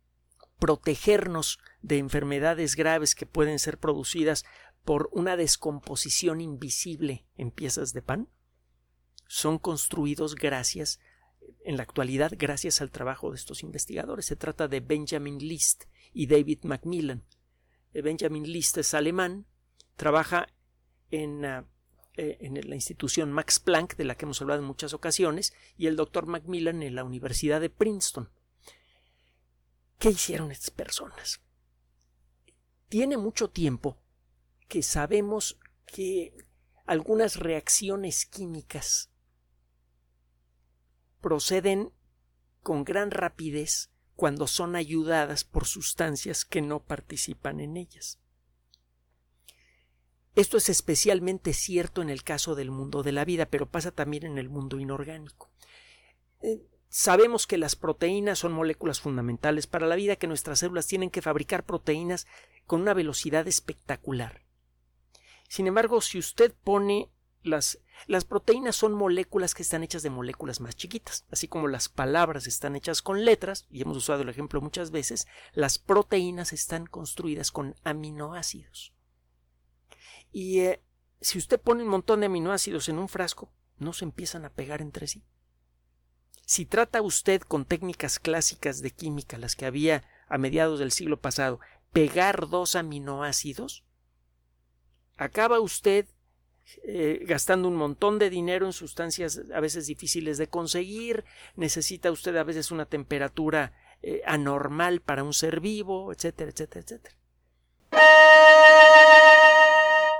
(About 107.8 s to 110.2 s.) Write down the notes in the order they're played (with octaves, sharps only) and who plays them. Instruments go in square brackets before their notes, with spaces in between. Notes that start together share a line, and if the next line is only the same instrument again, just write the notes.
[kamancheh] D#5 A#5